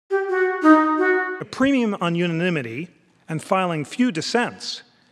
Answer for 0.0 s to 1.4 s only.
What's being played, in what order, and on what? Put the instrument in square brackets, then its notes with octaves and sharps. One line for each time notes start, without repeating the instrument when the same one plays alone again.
[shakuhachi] G4
F#4
D#4
F#4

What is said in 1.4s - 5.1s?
a premium on unanimity, and filing few dissents.